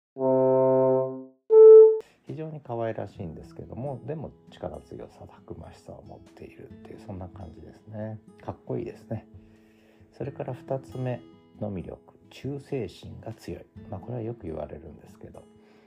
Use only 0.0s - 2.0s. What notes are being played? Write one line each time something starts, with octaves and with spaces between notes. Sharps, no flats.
C3
A4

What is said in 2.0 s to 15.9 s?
非常に可愛らしいんですけどもでも力強さたくましさを持っているっていうそんな感じですね。かっこいいですね。それから2つ目 の魅力。忠誠心が強い。まあこれはよく言われるんですけど。